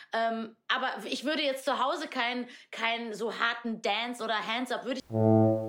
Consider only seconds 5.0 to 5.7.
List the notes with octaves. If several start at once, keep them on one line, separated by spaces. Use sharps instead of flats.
A2